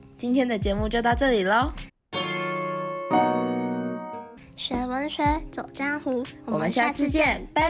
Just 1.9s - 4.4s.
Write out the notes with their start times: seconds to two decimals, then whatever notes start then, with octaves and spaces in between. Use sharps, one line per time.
2.13 D#3 F#3 A#3 F4 A4 C#5
3.11 B2 F#3 A#3 B3 D#4 F#5 C#6
4.13 A#3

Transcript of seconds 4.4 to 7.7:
学文学走江湖，我们下次见，拜拜。